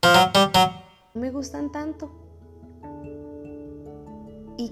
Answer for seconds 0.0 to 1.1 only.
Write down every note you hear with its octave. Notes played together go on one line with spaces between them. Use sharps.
F3
F#3
G3
F#3